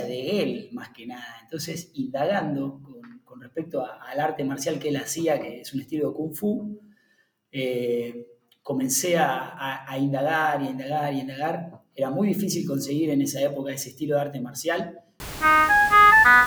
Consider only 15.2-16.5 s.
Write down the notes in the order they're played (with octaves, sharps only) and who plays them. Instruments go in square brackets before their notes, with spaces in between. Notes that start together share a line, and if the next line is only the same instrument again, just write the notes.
[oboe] D#4
G#5
G#4
A5
B3